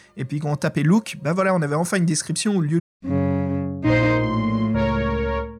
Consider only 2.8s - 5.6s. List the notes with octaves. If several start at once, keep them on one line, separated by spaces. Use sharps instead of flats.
F#2 C#3
A#1 A#2 D#4 C5 C6
A2
C#2 A#4 C#5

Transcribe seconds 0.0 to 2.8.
Et puis quand on tapait look, bah voilà, on avait enfin une description au lieu